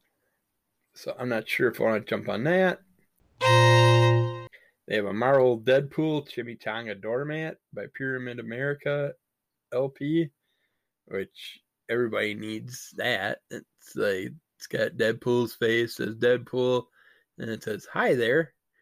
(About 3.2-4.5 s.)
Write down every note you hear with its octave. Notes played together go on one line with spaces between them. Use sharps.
A#2 C5 A#5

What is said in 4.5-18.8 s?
They have a Marvel Deadpool Chimichanga Doormat by Pyramid America LP, which everybody needs that. It's like it's got Deadpool's face, says Deadpool, and it says, Hi there.